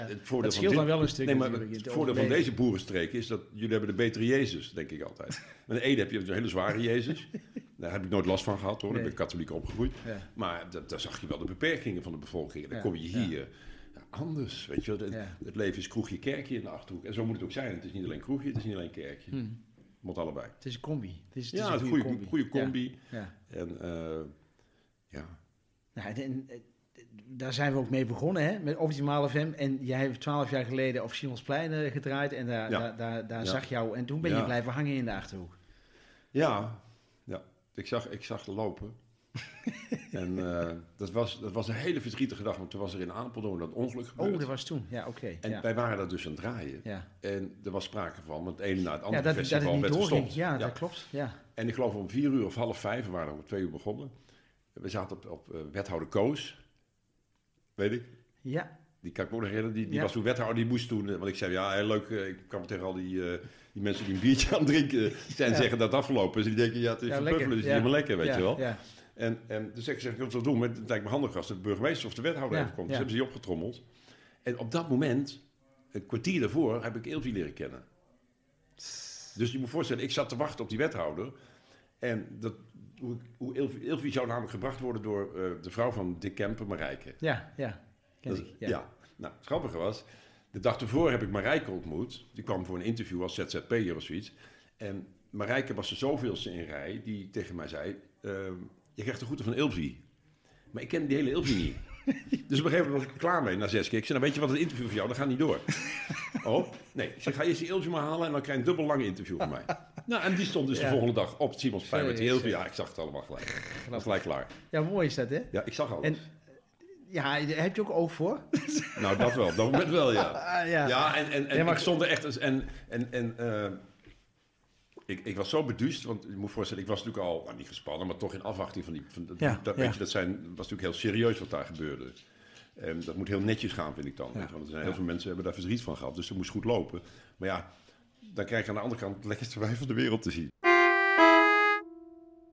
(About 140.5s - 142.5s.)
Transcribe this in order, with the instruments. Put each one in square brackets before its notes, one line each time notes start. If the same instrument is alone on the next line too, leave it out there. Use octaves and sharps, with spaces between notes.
[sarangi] F4 [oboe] G4
[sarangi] E4 [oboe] G#4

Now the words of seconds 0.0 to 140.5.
het voordeel dat van scheelt dit- dan wel een stuk Nee, maar het in voordeel van deze boerenstreek is dat jullie hebben de betere Jezus, denk ik altijd. Met een Ede heb je een hele zware Jezus. Daar heb ik nooit last van gehad hoor, ben ik Nee. katholiek opgegroeid. Ja. Maar dat, daar zag je wel de beperkingen van de bevolking. En dan kom je hier ja, anders, weet je. Het, het leven is kroegje, kerkje in de Achterhoek. En zo moet het ook zijn. Het is niet alleen kroegje, het is niet alleen kerkje. Hm. Het moet allebei. Het is een combi. Het is, het ja, is een een goede, goede combi. Ja. En eh, ja, Nou, en, en, eh, daar zijn we ook mee begonnen, hè, met Optimale FM. En jij hebt twaalf jaar geleden op Simonsplein eh, gedraaid. En daar, Ja. daar, daar, daar Ja. zag jou. En toen ben je blijven hangen in de Achterhoek. Ja, ja. Ik, zag, ik zag lopen. en eh, dat, was, dat was een hele verdrietige dag, want toen was er in Apeldoorn dat ongeluk gebeurd. Oh, dat was toen. Ja, oké. En ja. wij waren daar dus aan het draaien. ja. En er was sprake van, want het ene na het ja, andere dat, dat festival niet werd gestopt. Ja, dat klopt. Ja. En ik geloof om vier uur of half vijf, we waren om twee uur begonnen. We zaten op, op eh, wethouder Koos, weet ik. ja, Die kan ik me nog herinneren. Die, die Ja. was toen wethouder, die moest toen... eh, Want ik zei, ja, heel leuk. Ik kwam tegen al die, die mensen die een biertje aan het drinken zijn. Ja. zeggen dat het afgelopen is. En die denken, ja, het is ja van lekker. Puffelen, dus ja. het is helemaal lekker, weet ja, je wel. En, en dus ik zeg, ik wil het wel doen. Maar het lijkt me handig als de burgemeester of de wethouder Ja, even komt. Dus hebben ze die opgetrommeld. En op dat moment, een kwartier daarvoor, heb ik Ilvi leren kennen. Dus je moet voorstellen, ik zat te wachten op die wethouder. En dat, hoe, hoe Ilvi, Ilvi zou namelijk gebracht worden door eh, de vrouw van Dick Kemper, Marijke. ja, ja. Ken Dat- ik. ja. Ja. nou, het grappige was, de dag ervoor heb ik Marijke ontmoet. Die kwam voor een interview als ZZP'er of zoiets. En Marijke was de zoveelste in rij die tegen mij zei... ehm, je krijgt de groeten van Ilvi. Maar ik ken die hele Ilvi niet. dus op een gegeven moment was ik klaar mee na zes keer. Ik zei, nou weet je wat, het interview voor jou, dat gaat niet door. oh, nee. Ik zeg, ga eerst die Ilvi maar halen en dan krijg je een dubbel lang interview van mij. nou, en die stond dus Ja. de volgende dag op Simons Pijn met die Ilvi. Ja, ik zag het allemaal gelijk. Was gelijk klaar. Ja, mooi is dat, hè? Ja, ik zag alles. En Ja, daar heb je ook oog voor? Nou, dat wel. Dat moment wel, ja. Ah, ja. Ja, en, en, en Ja, maar- ik stond er echt... En, en, en eh, ik, ik was zo beduust, want je moet voorstellen, ik was natuurlijk al, nou, niet gespannen, maar toch in afwachting van die... Van, Ja, dat, ja. Weet je, dat zijn, was natuurlijk heel serieus wat daar gebeurde. En dat moet heel netjes gaan, vind ik dan. want er zijn heel veel mensen hebben daar verdriet van gehad, dus dat moest goed lopen. Maar ja, dan krijg je aan de andere kant het lekkerste wijn van de wereld te zien,